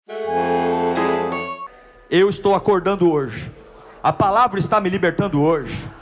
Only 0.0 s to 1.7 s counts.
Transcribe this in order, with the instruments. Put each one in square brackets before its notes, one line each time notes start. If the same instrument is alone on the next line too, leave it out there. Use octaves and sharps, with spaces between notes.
[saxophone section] G#3 A3 F#4
[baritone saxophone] F2 [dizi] G#5
[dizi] A5
[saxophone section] F#3 A3 D5 [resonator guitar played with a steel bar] G#3 E4 G#4
[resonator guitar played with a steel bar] C#5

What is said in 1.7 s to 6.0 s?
eu estou acordando hoje. A palavra está me libertando hoje.